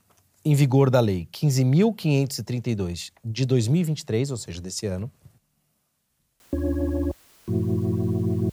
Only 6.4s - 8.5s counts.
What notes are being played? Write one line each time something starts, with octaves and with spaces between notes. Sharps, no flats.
D#2 C#4 D4 F4 C#5
G2 A#2 F3 A3 E4 F#4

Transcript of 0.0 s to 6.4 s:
em vigor da lei 15.532 de 2023, ou seja, desse ano,